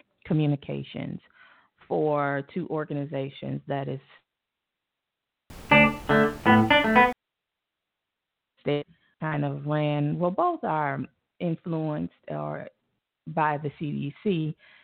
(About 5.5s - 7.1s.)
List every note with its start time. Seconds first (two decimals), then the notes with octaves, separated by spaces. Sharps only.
5.71 D2 D4
6.09 D3 A3
6.46 A2 B3
6.70 D4
6.84 A3
6.96 B3